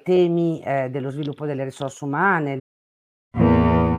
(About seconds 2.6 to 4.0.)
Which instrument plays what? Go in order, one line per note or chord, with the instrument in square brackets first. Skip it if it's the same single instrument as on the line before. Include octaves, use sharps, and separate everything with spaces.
[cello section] E2 [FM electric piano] A2 E3 A#3